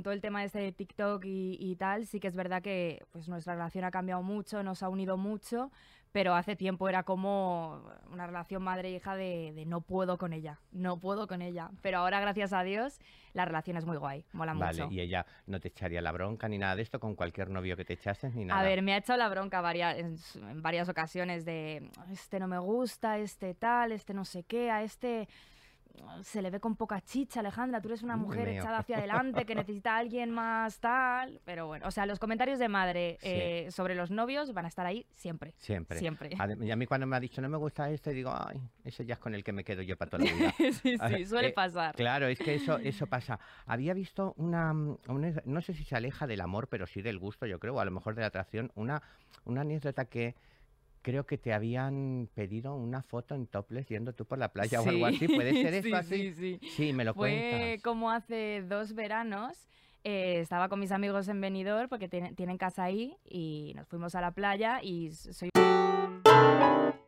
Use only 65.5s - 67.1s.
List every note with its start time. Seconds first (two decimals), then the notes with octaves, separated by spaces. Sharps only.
65.55 F#3 F#4 G4 A4
66.26 C3 D#3 D4 A4 A5 B5
66.59 C#5 G#5 B5